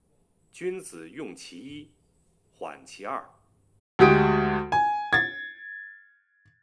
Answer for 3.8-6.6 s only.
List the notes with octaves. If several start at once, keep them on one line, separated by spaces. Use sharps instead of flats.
D2 G#3 F#4 G4 D#6 D7
G#5
G#6 A6